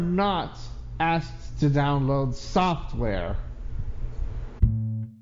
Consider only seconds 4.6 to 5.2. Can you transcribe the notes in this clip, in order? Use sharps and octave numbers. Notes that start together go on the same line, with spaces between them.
A2